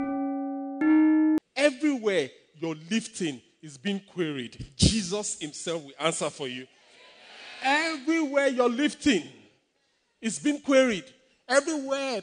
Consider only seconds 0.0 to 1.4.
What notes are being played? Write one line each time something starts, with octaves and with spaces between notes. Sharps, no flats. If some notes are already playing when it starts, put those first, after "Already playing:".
Already playing: C#4
D#4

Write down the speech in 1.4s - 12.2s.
Everywhere you're lifting is being queried, Jesus himself will answer for you. Everywhere you're lifting is being queried. Everywhere